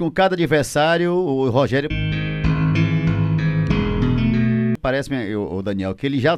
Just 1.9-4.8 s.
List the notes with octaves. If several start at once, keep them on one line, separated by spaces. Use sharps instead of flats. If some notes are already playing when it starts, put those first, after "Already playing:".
Already playing: G#1 D#3
G#2
G#1
G#2 E3
G#1
G#2
E1 G#3
B2
A3
B2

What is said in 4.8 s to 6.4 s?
parece, o Daniel, que ele já